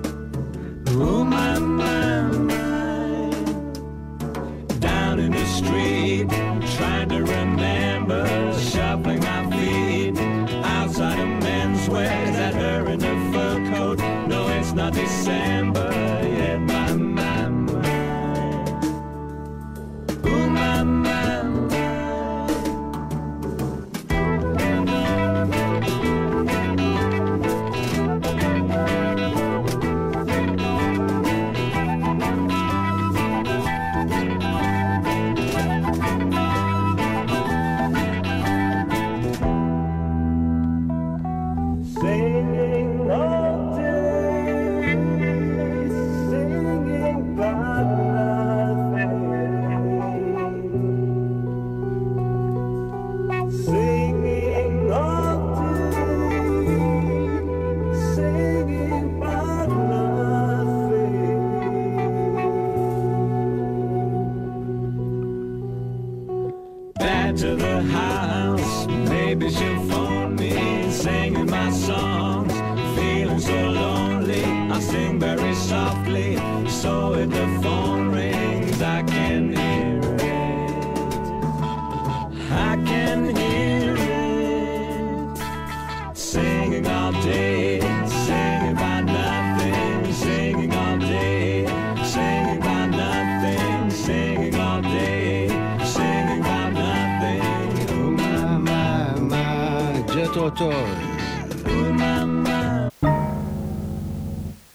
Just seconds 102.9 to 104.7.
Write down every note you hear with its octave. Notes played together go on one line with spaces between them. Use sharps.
F#1 D#2 D3 G#3 D#5 A#5